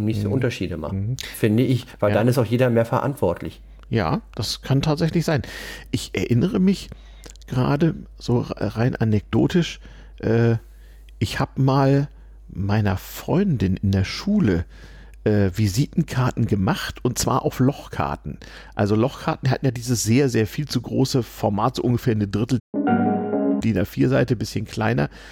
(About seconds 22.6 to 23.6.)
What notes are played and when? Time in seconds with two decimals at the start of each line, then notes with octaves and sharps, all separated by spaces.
22.74 G#3 C#4 D4
22.87 G#2 F#3 A#3 B3 F#5 F6
23.06 G#3
23.33 G#3 C#4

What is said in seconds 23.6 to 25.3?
DIN A4-Seite, bisschen kleiner,